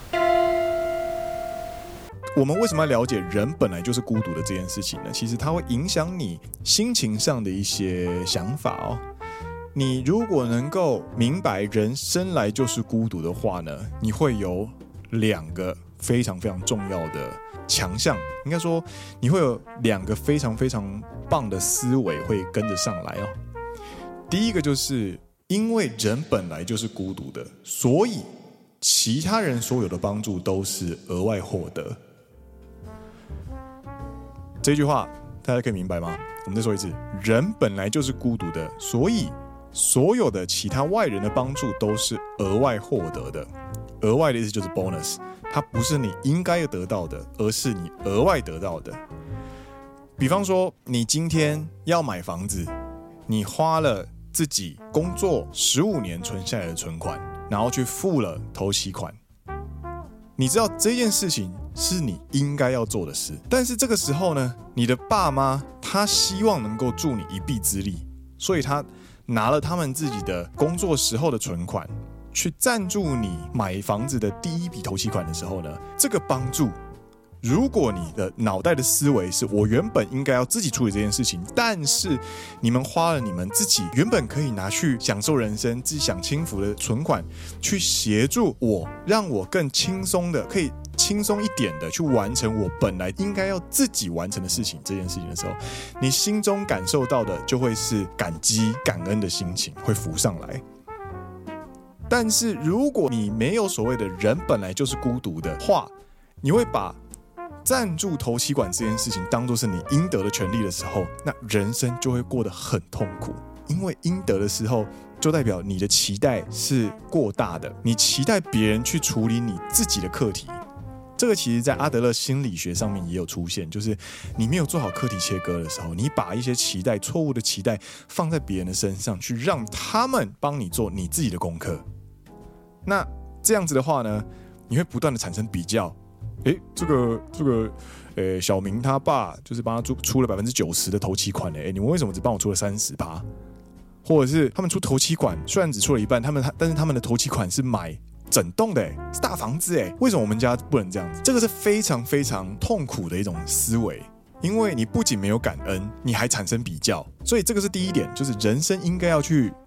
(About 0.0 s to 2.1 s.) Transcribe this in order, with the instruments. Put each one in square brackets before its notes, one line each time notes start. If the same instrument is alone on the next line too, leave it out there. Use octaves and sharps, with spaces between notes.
[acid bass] F4 [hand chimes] E5 B6 [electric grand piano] F5